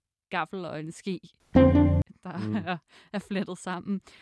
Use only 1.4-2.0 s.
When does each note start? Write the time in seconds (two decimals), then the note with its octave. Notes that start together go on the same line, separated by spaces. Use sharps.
1.55 F2 C4
1.59 D3
1.75 D4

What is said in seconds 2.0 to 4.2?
der mm. er, er flettet sammen.